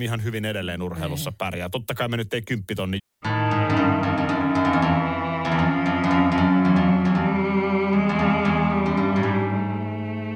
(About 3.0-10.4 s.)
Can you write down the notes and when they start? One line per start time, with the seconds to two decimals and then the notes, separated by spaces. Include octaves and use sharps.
3.24 A2 D#3
3.51 G#2
3.70 F#2
3.77 G2
4.03 F2 D#3
4.18 F2
4.29 F#2
4.55 F#2
4.65 F2
4.73 E2
4.81 F2 E3
5.45 E2
5.52 F2
5.59 F#2 F3
5.86 F2
6.04 F#2
6.11 F2
6.32 F2
6.37 F#2 F#3
6.65 E2
6.76 F2
7.05 E2
7.15 F2 G3
7.93 E2 G#3
8.09 E2
8.19 F2
8.45 E2
8.72 G3
8.86 F#2
8.97 G2
9.16 A2
9.23 G#2
9.50 A3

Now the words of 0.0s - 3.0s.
ihan hyvin edelleen urheilussa pärjää. Totta kai me nyt ei kymppitonni